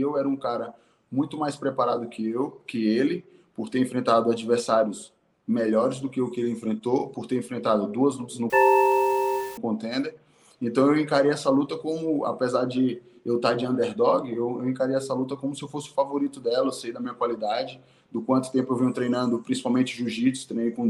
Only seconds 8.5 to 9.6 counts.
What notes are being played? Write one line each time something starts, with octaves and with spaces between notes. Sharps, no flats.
G4 C5 A5 A#5 A6 E7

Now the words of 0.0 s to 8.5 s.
eu era um cara muito mais preparado que eu, que ele, por ter enfrentado adversários melhores do que o que ele enfrentou, por ter enfrentado duas lutas no